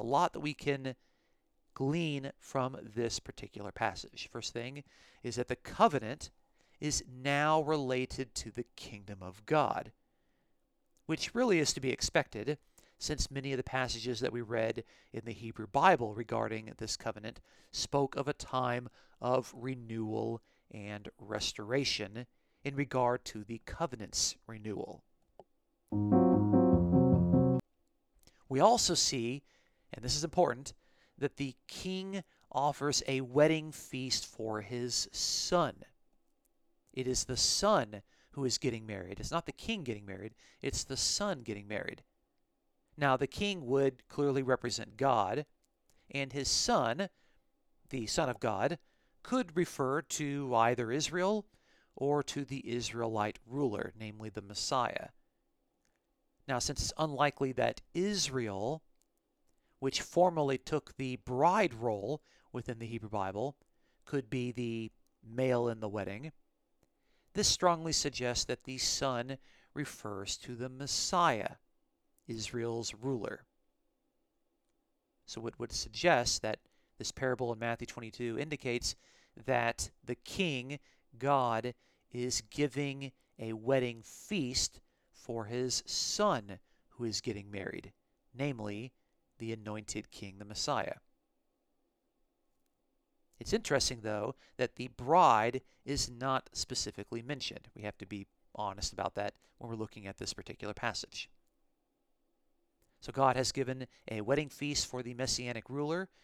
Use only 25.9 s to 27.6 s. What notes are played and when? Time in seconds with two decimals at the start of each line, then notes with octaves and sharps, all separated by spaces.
25.92 G#2
26.11 F#3 C4 F4
26.32 G#2
26.52 F#3 C4 F4
26.73 F2
26.92 C3 F#3 C4
27.12 F2
27.33 C3 F#3 C4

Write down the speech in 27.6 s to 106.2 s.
We also see, and this is important, that the king offers a wedding feast for his son. It is the son who is getting married. It's not the king getting married, it's the son getting married. Now, the king would clearly represent God, and his son, the Son of God, could refer to either Israel or to the Israelite ruler, namely the Messiah. Now, since it's unlikely that Israel, which formerly took the bride role within the Hebrew Bible, could be the male in the wedding, this strongly suggests that the son refers to the Messiah, Israel's ruler. So it would suggest that this parable in Matthew 22 indicates that the king, God, is giving a wedding feast for his son who is getting married, namely the anointed king, the Messiah. It's interesting, though, that the bride is not specifically mentioned. We have to be honest about that when we're looking at this particular passage. So, God has given a wedding feast for the messianic ruler,